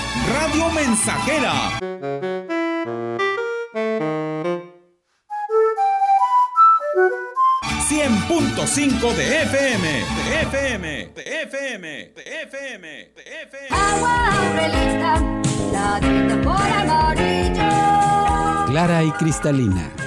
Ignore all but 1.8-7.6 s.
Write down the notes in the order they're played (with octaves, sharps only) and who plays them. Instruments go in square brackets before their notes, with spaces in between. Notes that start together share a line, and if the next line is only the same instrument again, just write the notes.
[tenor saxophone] F#3
C#3
F#3
E4
A#2
G4
A#4
A3
D#3
F3
[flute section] G#5
A4
G5
G5
B5
E6
D5
F#4
B4
C6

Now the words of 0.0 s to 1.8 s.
Radio Mensajera